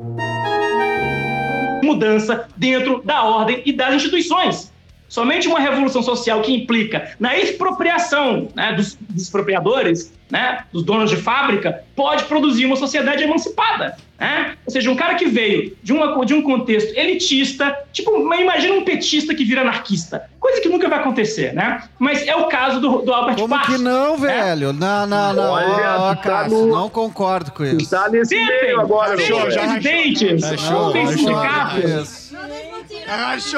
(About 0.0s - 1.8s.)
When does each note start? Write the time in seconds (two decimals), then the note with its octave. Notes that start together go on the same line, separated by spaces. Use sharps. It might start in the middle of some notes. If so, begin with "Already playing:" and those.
Already playing: A#2
0.18 E4 A#5
0.44 G#4 G#5
0.61 A#5
0.70 A#3
0.79 G5
0.97 C#2
1.23 A#3
1.48 C#4